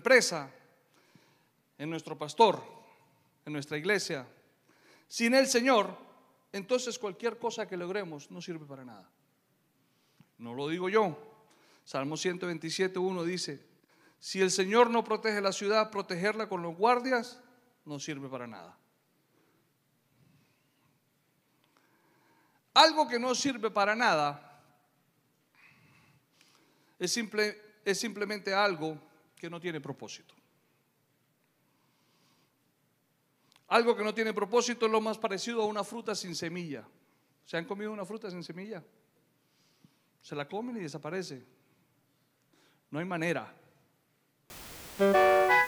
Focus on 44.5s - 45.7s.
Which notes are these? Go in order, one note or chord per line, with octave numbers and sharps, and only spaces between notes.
G3
F#4 A#4 D5
B4 G#5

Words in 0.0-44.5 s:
empresa, en nuestro pastor, en nuestra iglesia. Sin el Señor, entonces cualquier cosa que logremos no sirve para nada. No lo digo yo. Salmo 127, 1 dice, si el Señor no protege la ciudad, protegerla con los guardias no sirve para nada. Algo que no sirve para nada es, simple, es simplemente algo que no tiene propósito. Algo que no tiene propósito es lo más parecido a una fruta sin semilla. ¿Se han comido una fruta sin semilla? Se la comen y desaparece. No hay manera